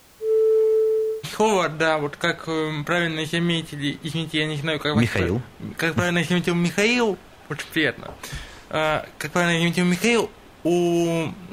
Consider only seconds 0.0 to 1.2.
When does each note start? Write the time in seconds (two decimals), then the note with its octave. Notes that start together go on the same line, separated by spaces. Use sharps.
0.21 A4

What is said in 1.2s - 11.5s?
слову, да, вот как правильно заметили, извините, я не знаю, как... Михаил. Как правильно заметил Михаил, очень приятно. А, как правильно Михаил, у